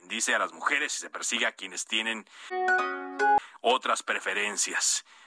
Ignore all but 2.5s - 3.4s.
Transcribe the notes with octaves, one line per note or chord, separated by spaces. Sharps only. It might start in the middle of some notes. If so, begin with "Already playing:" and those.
Already playing: B3 F#4
F#6
C#4 D#6
G#4 F#6